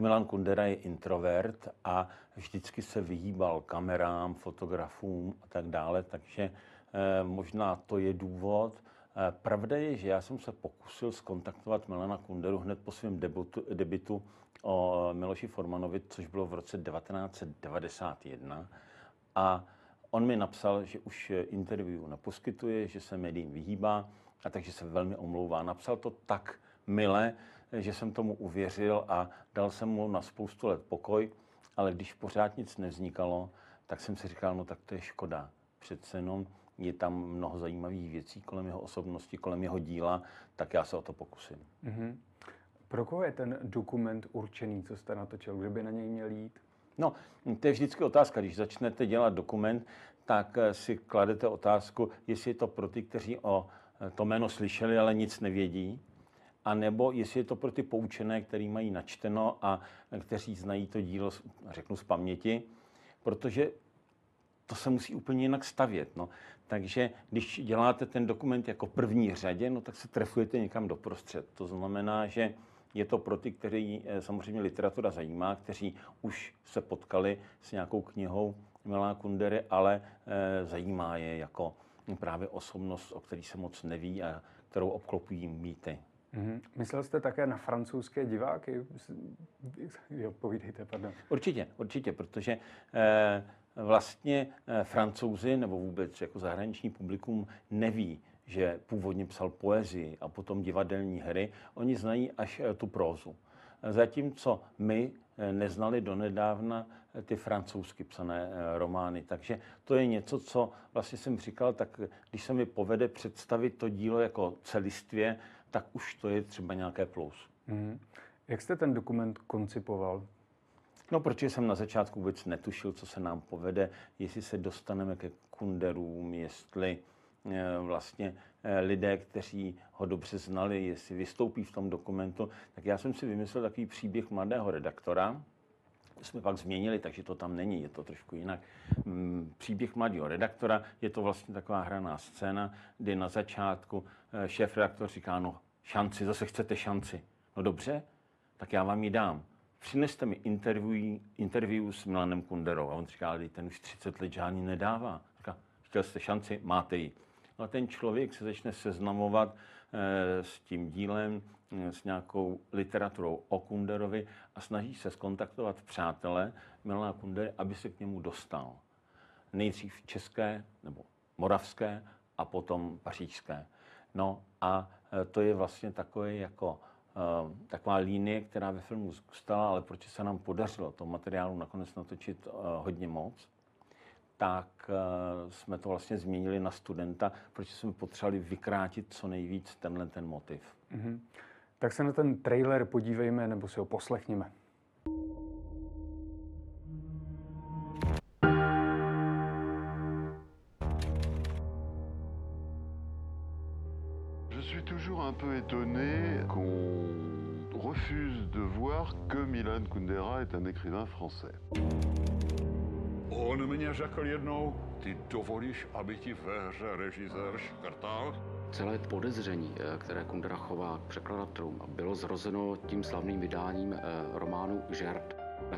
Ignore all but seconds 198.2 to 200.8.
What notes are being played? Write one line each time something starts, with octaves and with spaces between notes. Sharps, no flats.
D#2 G4 F6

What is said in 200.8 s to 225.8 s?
Je suis toujours un peu étonné qu'on refuse de voir que Milan Kundera est un écrivain français. On mě řekl jednou, ty dovolíš, aby ti ve hře režisér škrtal? Celé podezření, eh, které Kundera chová k překladatelům, bylo zrozeno tím slavným vydáním eh, románu Žert. Na